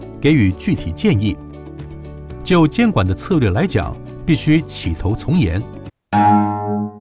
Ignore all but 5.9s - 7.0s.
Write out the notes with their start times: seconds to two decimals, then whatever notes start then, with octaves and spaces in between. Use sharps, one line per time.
6.13 G#2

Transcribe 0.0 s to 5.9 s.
给予具体建议。就监管的策略来讲，必须起头从严，